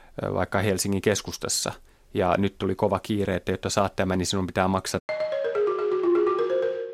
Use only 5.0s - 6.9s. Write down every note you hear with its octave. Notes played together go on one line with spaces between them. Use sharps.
D#5
D#5
C#5
A#4
G#4
F#4
G#4
F#4
F4
G#4
F#4
A#4
C5
A#4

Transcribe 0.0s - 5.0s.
vaikka Helsingin keskustassa. Ja nyt tuli kova kiire, että jotta saat tämän, niin sinun pitää maksaa.